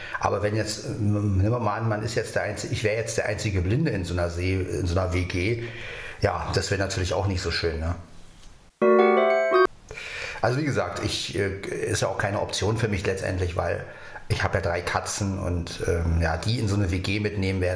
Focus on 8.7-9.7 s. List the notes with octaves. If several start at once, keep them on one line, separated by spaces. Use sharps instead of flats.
A3 F#4 A#4 D5 B6
G4 F#5
C5 E5
C#7
F4 F#4 D#6 G6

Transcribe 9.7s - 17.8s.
Also wie gesagt, ich äh, ist ja auch keine Option für mich letztendlich, weil ich habe ja drei Katzen und ähm, ja, die in so eine WG mitnehmen wäre